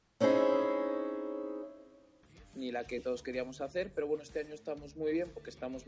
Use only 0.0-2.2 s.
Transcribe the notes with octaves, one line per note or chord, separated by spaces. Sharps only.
C4 C#4 D#4 E4 G#4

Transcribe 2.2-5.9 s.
ni la que todos queríamos hacer, pero bueno, este año estamos muy bien porque estamos